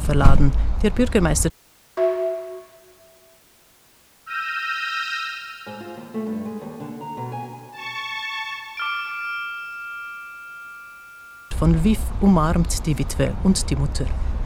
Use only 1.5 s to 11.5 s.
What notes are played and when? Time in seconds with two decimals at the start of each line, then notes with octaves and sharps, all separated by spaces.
1.97 F#4 E5
4.26 E6 F6 G6 A#6 D#7
5.66 G#2
5.80 F4
5.96 D#2
6.14 A3
6.26 G2
6.45 G#3
6.61 D#2
6.80 D3
7.01 A#5
7.17 B2
7.32 G#5
7.71 A5 C#6
8.77 D6 F6 D7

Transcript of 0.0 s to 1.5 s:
verladen. Der Bürgermeister